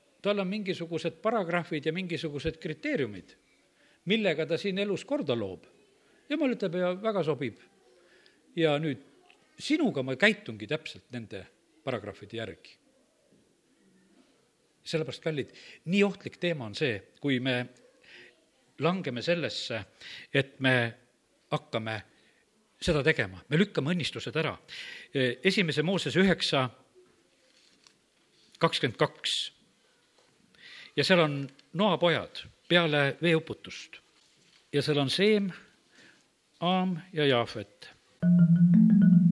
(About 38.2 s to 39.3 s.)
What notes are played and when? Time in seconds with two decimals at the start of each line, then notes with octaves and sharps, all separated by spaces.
38.23 F3
38.39 E3
38.56 F3
38.74 A3
38.90 G3
39.02 F3
39.13 E3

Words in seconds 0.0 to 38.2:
tal on mingisugused paragrahvid ja mingisugused kriteeriumid, millega ta siin elus korda loob. jumal ütleb ja väga sobib. ja nüüd sinuga ma käitungi täpselt nende paragrahvide järgi sellepärast, kallid, nii ohtlik teema on see, kui me langeme sellesse, et me hakkame seda tegema, me lükkame õnnistused ära. esimese Mooses üheksa kakskümmend kaks ja seal on Noa pojad peale veeuputust ja seal on Seem, Aam ja Jaafet,